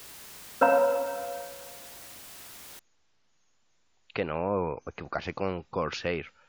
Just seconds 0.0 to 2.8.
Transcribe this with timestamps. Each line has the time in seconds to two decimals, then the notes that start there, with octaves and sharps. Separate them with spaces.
0.61 B4 C#5 F5 A#5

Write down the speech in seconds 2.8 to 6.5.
Que no equivocarse con Corsair,